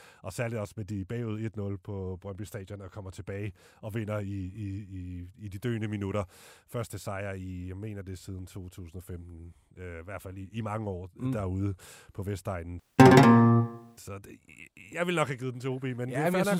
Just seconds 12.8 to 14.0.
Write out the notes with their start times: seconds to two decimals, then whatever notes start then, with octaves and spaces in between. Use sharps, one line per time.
13.00 C3
13.05 F#2
13.11 C3
13.17 C#3
13.23 A#2